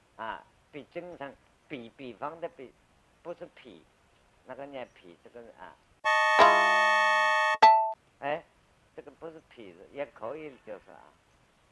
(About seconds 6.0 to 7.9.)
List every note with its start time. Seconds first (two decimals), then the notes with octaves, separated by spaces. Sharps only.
6.05 D#5 A5 C#6
6.39 G#3 E4 F4
7.62 E5 A5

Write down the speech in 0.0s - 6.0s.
啊！比精神，比比方的比，不是脾，那个念脾这个啊，